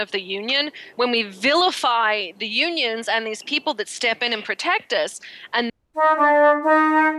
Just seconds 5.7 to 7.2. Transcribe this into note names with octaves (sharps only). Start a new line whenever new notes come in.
D#4
D4
D#4